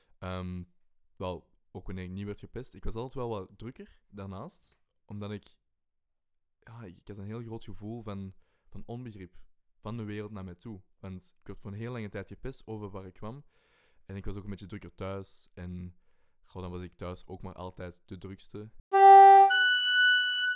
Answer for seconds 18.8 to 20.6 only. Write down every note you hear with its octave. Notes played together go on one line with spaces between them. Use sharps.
G4
F#6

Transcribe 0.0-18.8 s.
Ehm, wel, ook wanneer ik niet werd gepest. Ik was altijd wel wat drukker daarnaast, omdat ik... Ja, ik, ik had een heel groot gevoel van, van onbegrip van de wereld naar mij toe. Want ik werd voor een heel lange tijd gepest over waar ik kwam. En ik was ook een beetje drukker thuis. En goh, dan was ik thuis ook maar altijd de drukste.